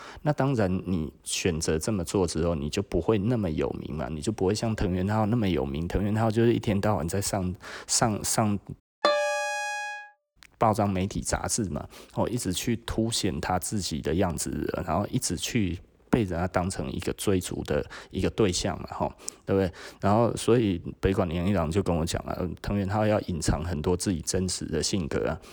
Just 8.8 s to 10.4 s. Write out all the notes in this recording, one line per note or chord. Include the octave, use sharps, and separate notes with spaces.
D5 G#5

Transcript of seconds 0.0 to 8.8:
那当然，你选择这么做之后，你就不会那么有名嘛，你就不会像藤原浩那么有名。藤原浩就是一天到晚在上上上